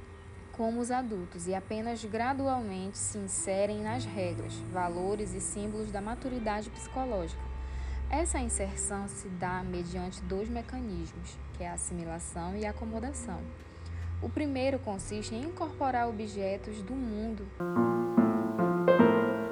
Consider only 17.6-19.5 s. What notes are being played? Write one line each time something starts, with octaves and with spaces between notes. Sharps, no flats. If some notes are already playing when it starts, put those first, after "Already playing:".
Already playing: F3
A#2
A2
F3
C5
A2 A#4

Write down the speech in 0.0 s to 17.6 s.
como os adultos e apenas gradualmente se inserem nas regras, valores e símbolos da maturidade psicológica. Essa inserção se dá mediante dois mecanismos, que é a assimilação e a acomodação. O primeiro consiste em incorporar objetos do mundo